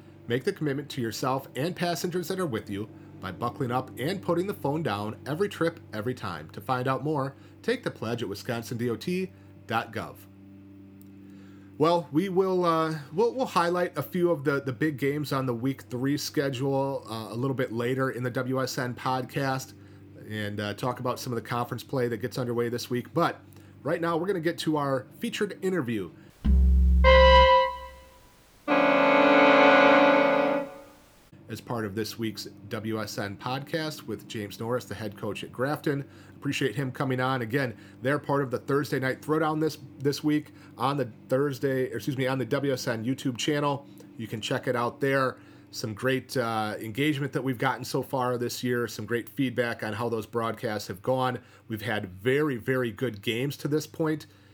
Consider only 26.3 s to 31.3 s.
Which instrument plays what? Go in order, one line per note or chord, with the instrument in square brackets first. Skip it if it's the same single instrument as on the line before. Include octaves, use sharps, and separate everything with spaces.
[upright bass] C2 F3
[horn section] C5 B5
[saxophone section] D3 F3 A3 B3 C#4 D4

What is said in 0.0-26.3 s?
Make the commitment to yourself and passengers that are with you by buckling up and putting the phone down every trip, every time. To find out more, take the pledge at wisconsindot.gov. Well, we will uh, we'll, we'll highlight a few of the, the big games on the week three schedule uh, a little bit later in the WSN podcast and uh, talk about some of the conference play that gets underway this week. But right now, we're going to get to our featured interview